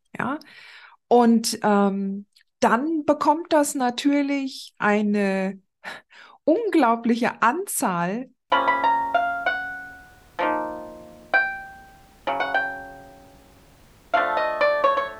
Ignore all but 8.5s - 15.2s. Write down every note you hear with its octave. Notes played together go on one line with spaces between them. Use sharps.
C3 F3 A#3 C#4 B5
B5
A#5
F5
F#5
F3 A#3 D#4
G5
C#3 F#3
F#5
G5
D3 F3 A3 D4 F5
D#5
D5
C#5
C#5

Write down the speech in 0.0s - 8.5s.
Ja, und ähm, dann bekommt das natürlich eine unglaubliche Anzahl